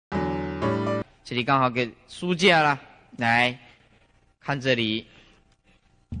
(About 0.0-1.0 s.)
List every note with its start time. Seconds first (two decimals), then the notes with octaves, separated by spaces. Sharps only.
0.12 E2 D3 F#3
0.62 A2 G3 D4 C#5
0.87 D5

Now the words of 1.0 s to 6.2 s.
这里刚好给书架了，来看这里，